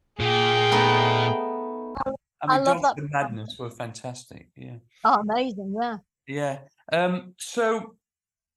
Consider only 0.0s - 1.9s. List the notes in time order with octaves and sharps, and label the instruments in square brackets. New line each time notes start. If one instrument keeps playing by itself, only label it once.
[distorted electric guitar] A#2 [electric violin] G#4 G5
[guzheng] A3 B3 D#4